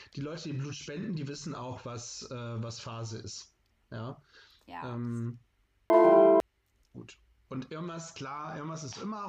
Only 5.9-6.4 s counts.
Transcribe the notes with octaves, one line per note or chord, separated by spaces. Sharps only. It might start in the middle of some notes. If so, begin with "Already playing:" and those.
Already playing: A3 E4 F4 C6
G3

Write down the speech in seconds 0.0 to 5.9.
die Leute, die Blut spenden, die wissen auch, was, äh, was Phase ist. Ja. Ja. Ähm,